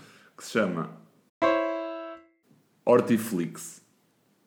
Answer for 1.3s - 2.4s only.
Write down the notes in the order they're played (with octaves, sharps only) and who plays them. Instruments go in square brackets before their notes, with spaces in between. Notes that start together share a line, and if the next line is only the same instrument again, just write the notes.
[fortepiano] E4 C5 C#5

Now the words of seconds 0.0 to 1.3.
que se chama